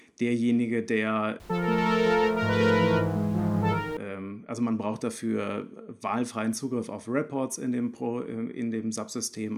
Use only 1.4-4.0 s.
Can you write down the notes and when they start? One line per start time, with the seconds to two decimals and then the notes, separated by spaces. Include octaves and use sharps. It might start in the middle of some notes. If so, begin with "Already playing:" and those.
1.49 F3 A4
1.57 A#4
1.64 A4
1.68 A3 A#4
1.78 A4
1.86 A3 A#4
1.92 A4
1.99 A#4
2.06 F3 A4
2.23 A3 A#4
2.36 A#4
2.42 G#2
2.48 B4
2.60 A3 A#4
2.79 E3
2.97 G#2
3.16 G#3
3.34 F3
3.52 G#3
3.62 A4
3.70 D#3 A#4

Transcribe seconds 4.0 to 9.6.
ähm, also man braucht dafür wahlfreien Zugriff auf Reports in dem, Pro, äh, in dem Subsystem,